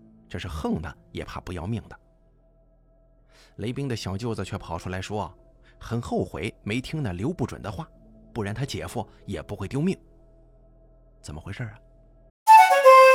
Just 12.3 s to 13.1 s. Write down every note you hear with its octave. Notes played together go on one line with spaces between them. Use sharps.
A5
F#5
C#5
C5